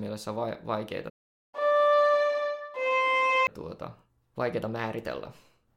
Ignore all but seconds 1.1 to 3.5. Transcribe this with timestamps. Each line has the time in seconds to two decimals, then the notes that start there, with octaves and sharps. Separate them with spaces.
1.56 D5
2.77 C5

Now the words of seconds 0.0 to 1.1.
mielessä vaikeaa,